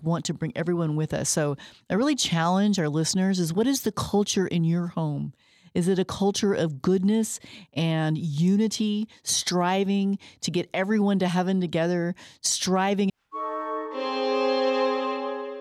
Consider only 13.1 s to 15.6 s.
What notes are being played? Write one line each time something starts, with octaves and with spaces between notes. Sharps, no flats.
D#4 A4 C#6
C4 G#4 C5 C#5